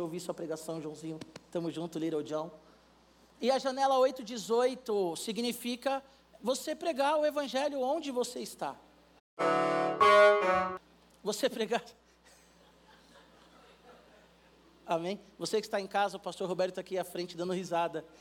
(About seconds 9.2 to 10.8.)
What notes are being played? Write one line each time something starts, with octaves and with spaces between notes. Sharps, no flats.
D3 E3 F#3
G#3 C#6
A#2 F#3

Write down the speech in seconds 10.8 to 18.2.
Você pregar. Amém? Você que está em casa, o pastor Roberto está aqui à frente dando risada.